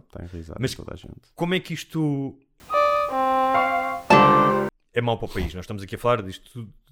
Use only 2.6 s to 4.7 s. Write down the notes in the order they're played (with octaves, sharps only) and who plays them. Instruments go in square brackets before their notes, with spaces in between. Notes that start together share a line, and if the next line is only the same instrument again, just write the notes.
[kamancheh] D5 D#6
C4
[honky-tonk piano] F5 C#6
[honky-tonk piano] C#2 G3 G4 [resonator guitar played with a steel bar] D3 A5 [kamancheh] C5 D5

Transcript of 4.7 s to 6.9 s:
é mau para o país? Nós estamos aqui a falar disto tudo.